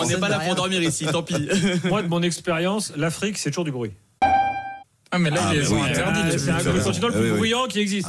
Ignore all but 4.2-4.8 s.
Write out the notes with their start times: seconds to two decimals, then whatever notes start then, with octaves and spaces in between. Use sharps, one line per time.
4.22 G5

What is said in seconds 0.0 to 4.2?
On n'est pas là pour dormir ici, tant pis. Moi, de mon expérience, l'Afrique, c'est toujours du bruit.